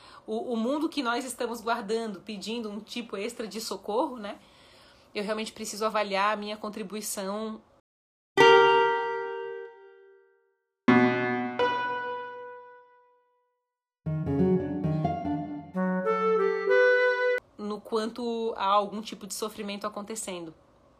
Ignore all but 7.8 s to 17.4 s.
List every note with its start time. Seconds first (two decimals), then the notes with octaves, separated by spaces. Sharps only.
8.37 G4 A#4
10.88 B2
11.59 B4
14.06 D#3
14.26 C#3
14.39 F#3
14.59 D4
14.84 D#3
15.04 F5
15.25 D4
15.74 F#3
16.05 A4
16.38 G4
16.68 B4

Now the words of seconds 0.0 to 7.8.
o, o mundo que nós estamos guardando, pedindo um tipo extra de socorro, né? Eu realmente preciso avaliar a minha contribuição